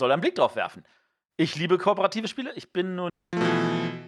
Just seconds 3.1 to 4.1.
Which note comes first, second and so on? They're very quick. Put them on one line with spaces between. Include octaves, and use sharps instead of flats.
F3 A3 B2 E3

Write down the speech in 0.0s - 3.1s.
soll er einen Blick drauf werfen. Ich liebe kooperative Spiele, ich bin nur